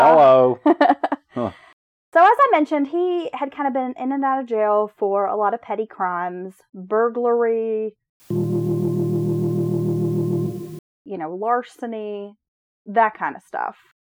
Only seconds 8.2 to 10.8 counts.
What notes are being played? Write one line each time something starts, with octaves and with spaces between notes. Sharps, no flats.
A#2 D#3 G3 F4